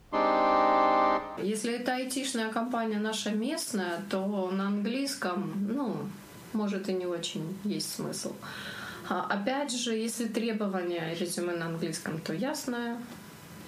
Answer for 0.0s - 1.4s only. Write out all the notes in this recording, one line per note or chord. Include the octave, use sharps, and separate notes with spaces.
G#3 C4 D4 D#4 G4 C6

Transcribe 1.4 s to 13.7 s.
если это айтишная компания наша местная, то на английском, ну, может и не очень есть смысл. А, опять же, если требования резюме на английском, то ясно,